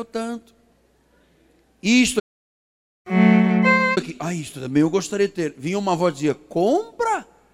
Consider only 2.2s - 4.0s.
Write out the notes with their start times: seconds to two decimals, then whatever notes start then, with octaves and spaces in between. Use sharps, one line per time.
3.09 F#3 A3
3.64 C5